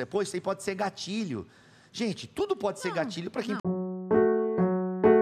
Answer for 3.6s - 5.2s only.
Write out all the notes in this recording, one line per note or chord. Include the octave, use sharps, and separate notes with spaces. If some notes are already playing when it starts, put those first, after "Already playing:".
F#3
A3 F#4
F#3
A3 F#4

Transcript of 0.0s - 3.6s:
Pô, isso aí pode ser gatilho. Gente, tudo pode ser Não, gatilho para quem não.